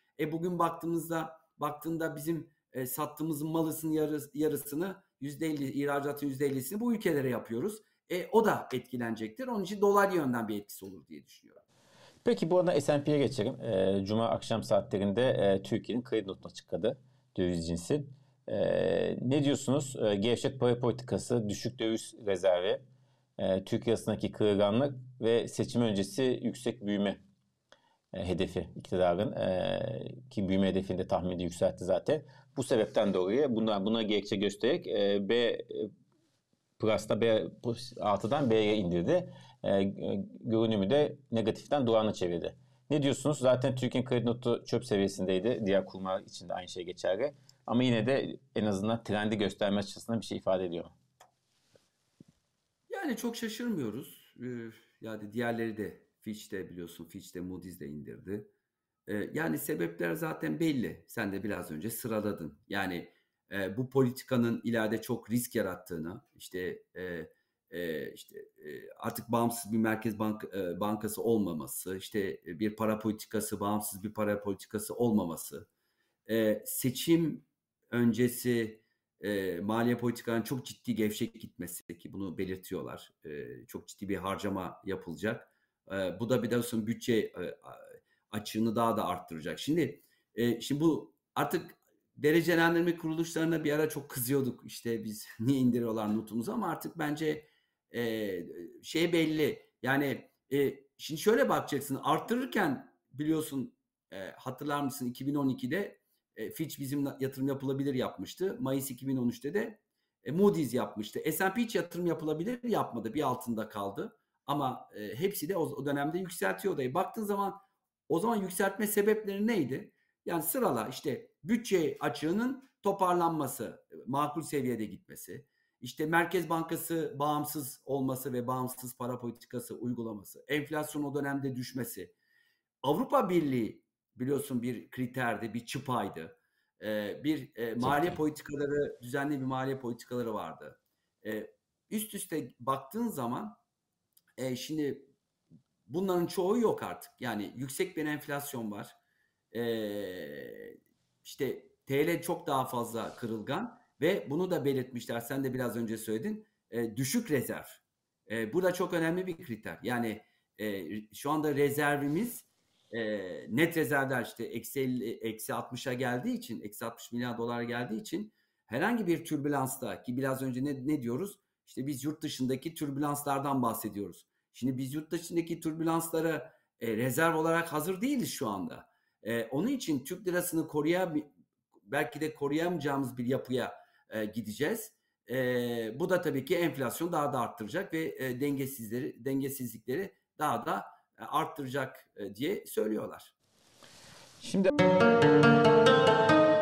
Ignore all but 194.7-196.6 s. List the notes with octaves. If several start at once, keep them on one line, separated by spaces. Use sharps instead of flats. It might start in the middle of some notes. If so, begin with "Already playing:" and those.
Already playing: D4
F#3
A#3
D3
A#3
A3
C4
A3
D#4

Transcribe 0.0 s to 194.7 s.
E bugün baktığımızda baktığında bizim e, sattığımız malısın yarıs, yarısını %50 ihracatın %50'sini bu ülkelere yapıyoruz. E, o da etkilenecektir. Onun için dolar yönden bir etkisi olur diye düşünüyorum. Peki bu arada S&P'ye geçelim. E, Cuma akşam saatlerinde e, Türkiye'nin kredi notuna çıkadı döviz cinsi. E, ne diyorsunuz? E, gevşek para politikası, düşük döviz rezervi, e, arasındaki kırılganlık ve seçim öncesi yüksek büyüme e, hedefi iktidarın e, ki büyüme hedefini de tahmini yükseltti zaten. Bu sebepten dolayı buna, buna gerekçe göstererek e, B Plus'ta B artıdan B'ye indirdi. E, görünümü de negatiften durağına çevirdi. Ne diyorsunuz? Zaten Türkiye'nin kredi notu çöp seviyesindeydi. Diğer kurumlar için de aynı şey geçerli. Ama yine de en azından trendi gösterme açısından bir şey ifade ediyor. Yani çok şaşırmıyoruz. Ee, yani diğerleri de Fitch de biliyorsun Fitch de Moody's de indirdi. Ee, yani sebepler zaten belli. Sen de biraz önce sıraladın. Yani e, bu politikanın ileride çok risk yarattığını, işte e, e, işte e, artık bağımsız bir merkez bank e, bankası olmaması, işte bir para politikası, bağımsız bir para politikası olmaması, e, seçim öncesi e, maliye politikalarının çok ciddi gevşek gitmesi ki bunu belirtiyorlar. E, çok ciddi bir harcama yapılacak. E, bu da bir de bütçe e, açığını daha da arttıracak. Şimdi e, şimdi bu artık derecelendirme kuruluşlarına bir ara çok kızıyorduk. İşte biz niye indiriyorlar notumuzu ama artık bence e, şey belli. Yani e, şimdi şöyle bakacaksın arttırırken biliyorsun e, hatırlar mısın 2012'de e, Fitch bizim yatırım yapılabilir yapmıştı. Mayıs 2013'te de e, Moody's yapmıştı. S&P hiç yatırım yapılabilir yapmadı. Bir altında kaldı. Ama e, hepsi de o, o dönemde yükseltiyor odayı. Baktığın zaman o zaman yükseltme sebepleri neydi? Yani sırala işte bütçe açığının toparlanması, makul seviyede gitmesi, işte Merkez Bankası bağımsız olması ve bağımsız para politikası uygulaması, enflasyon o dönemde düşmesi, Avrupa Birliği biliyorsun bir kriterdi, bir çıpaydı. Ee, bir e, maliye politikaları, düzenli bir maliye politikaları vardı. Ee, üst üste baktığın zaman e, şimdi bunların çoğu yok artık. Yani yüksek bir enflasyon var. Ee, işte TL çok daha fazla kırılgan ve bunu da belirtmişler. Sen de biraz önce söyledin. E, düşük rezerv. E, bu da çok önemli bir kriter. Yani e, şu anda rezervimiz e, net rezervler işte eksi, 50, eksi 60'a geldiği için eksi 60 milyar dolar geldiği için herhangi bir türbülansta ki biraz önce ne, ne diyoruz? İşte biz yurt dışındaki türbülanslardan bahsediyoruz. Şimdi biz yurt dışındaki türbülanslara e, rezerv olarak hazır değiliz şu anda. E, onun için Türk lirasını koruya belki de koruyamayacağımız bir yapıya e, gideceğiz. E, bu da tabii ki enflasyon daha da arttıracak ve e, dengesizleri dengesizlikleri daha da e, arttıracak e, diye söylüyorlar. Şimdi